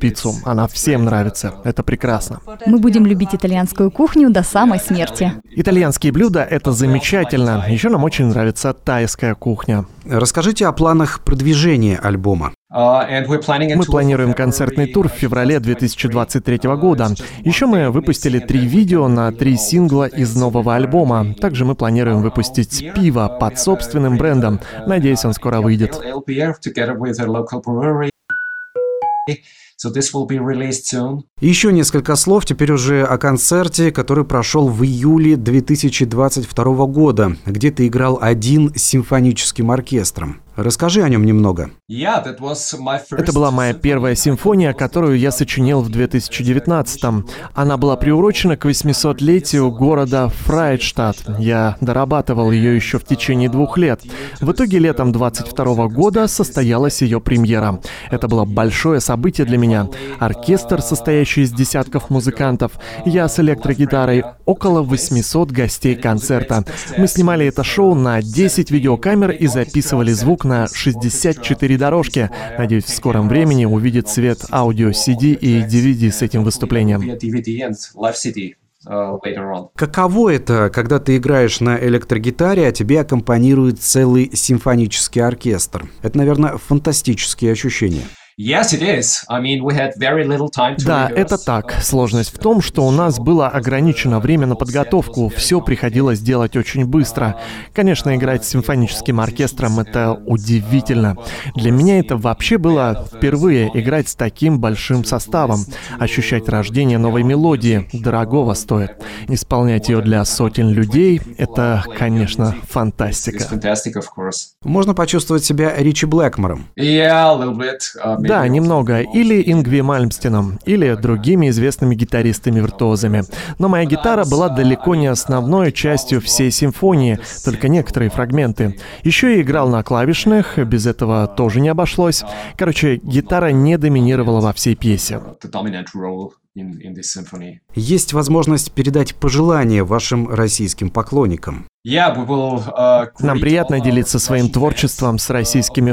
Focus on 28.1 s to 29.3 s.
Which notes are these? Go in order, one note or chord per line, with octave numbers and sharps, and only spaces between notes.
F#6
B4
G#5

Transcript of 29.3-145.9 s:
Еще несколько слов теперь уже о концерте, который прошел в июле 2022 года, где ты играл один с симфоническим оркестром. Расскажи о нем немного. Это была моя первая симфония, которую я сочинил в 2019-м. Она была приурочена к 800-летию города Фрайдштадт. Я дорабатывал ее еще в течение двух лет. В итоге летом 22 года состоялась ее премьера. Это было большое событие для меня. Оркестр, состоящий из десятков музыкантов, я с электрогитарой, около 800 гостей концерта. Мы снимали это шоу на 10 видеокамер и записывали звук на 64 дорожки. Надеюсь, в скором времени увидит свет аудио CD и DVD с этим выступлением. Каково это, когда ты играешь на электрогитаре, а тебе аккомпанирует целый симфонический оркестр? Это, наверное, фантастические ощущения. Yes, it is. I mean, we had very little time to Да, это так. Сложность в том, что у нас было ограничено время на подготовку. Все приходилось делать очень быстро. Конечно, играть с симфоническим оркестром— это удивительно. Для меня это вообще было впервые играть с таким большим составом. Ощущать рождение новой мелодии дорогого стоит. Исполнять ее для сотен людей— это, конечно, фантастика. fantastic, of course. Можно почувствовать себя Ричи Блэкмором. Yeah, Да, немного. Или Ингви Мальмстином, или другими известными гитаристами-виртуозами. Но моя гитара была далеко не основной частью всей симфонии, только некоторые фрагменты. Еще я играл на клавишных, без этого тоже не обошлось. Короче, гитара не доминировала во всей пьесе. Есть возможность передать пожелания вашим российским поклонникам. Uh, Нам приятно делиться своим творчеством с российскими